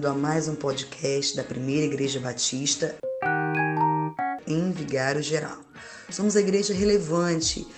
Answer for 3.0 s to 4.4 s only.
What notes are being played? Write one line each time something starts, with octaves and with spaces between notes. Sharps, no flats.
C5
D#3 G4 F#5 F#6
G#5 G#6 D#7
A5 A#5
C#4 F#5